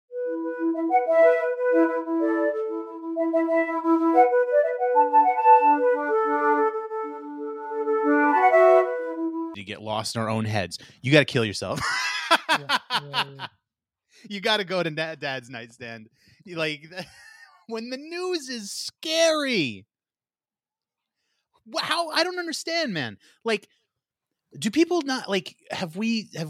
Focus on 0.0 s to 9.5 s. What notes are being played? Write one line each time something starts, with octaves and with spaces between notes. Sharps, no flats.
B4
E4
B4
E4
E4 E5
B4 F#5
E4 E5
B4
B4
B4
E4
E4
E4
A4 D5
A4
A4
E4
E4
E4
E4 E5
E4 E5
E4 E5
E4
E4
E4
B4 F#5
B4
B4
D5
B4 E5
B4 F#5
D4 A5
B4 A5
B4 F#5
A5
B4
D4
B4
D4
A4
D4
A4
A4
A4
A4
D4
D4
A4
D4
A4
A4
D4
B4
F#4 A5
F#5
F#4 E5
B4
B4
E4
E4
E4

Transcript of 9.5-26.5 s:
to get lost in our own heads. You got to kill yourself. Yeah, yeah, yeah. You got to go to dad, dad's nightstand. You Like when the news is scary. How I don't understand, man. Like, do people not like? Have we have